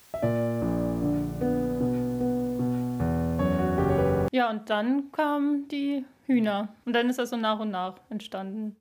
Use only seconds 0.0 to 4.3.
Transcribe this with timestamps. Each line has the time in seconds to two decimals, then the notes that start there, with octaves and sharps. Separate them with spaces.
0.14 E5
0.22 A#2 D5
0.62 A#1
1.02 D3
1.41 B3
1.80 B2
2.20 B3
2.59 B2
3.00 E2
3.39 F#2 C#5
3.59 F#4
3.78 F#1 G4
3.89 C#5
3.98 B4